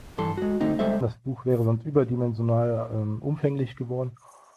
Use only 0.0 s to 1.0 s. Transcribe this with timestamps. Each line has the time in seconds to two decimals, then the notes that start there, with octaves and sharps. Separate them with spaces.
0.18 G2 E3 A4 C6
0.37 G#3 F#4
0.61 D3 A3 C4 D#4
0.79 G3 G#3 A4 C5 E5